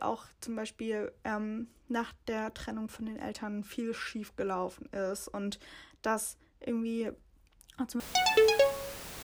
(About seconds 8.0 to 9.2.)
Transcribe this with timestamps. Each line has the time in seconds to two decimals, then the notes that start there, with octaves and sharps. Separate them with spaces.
8.15 F#5
8.26 A5
8.37 A4
8.48 G#5
8.59 C#5